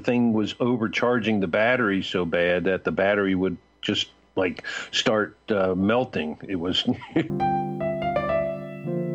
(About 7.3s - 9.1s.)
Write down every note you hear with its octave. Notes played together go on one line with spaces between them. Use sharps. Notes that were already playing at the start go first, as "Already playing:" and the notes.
Already playing: D3 G3 C4 F4
G5
E5
F5
D5
E5
D3 F3 A#3 F4 C5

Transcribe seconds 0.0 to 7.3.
thing was overcharging the battery so bad that the battery would just like start uh, melting. It was wow. the